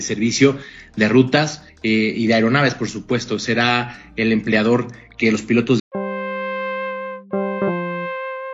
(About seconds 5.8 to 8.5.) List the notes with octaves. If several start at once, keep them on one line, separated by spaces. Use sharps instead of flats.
G3 C5
G3 C5
G3
F3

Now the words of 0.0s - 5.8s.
servicio de rutas eh, y de aeronaves, por supuesto. Será el empleador que los pilotos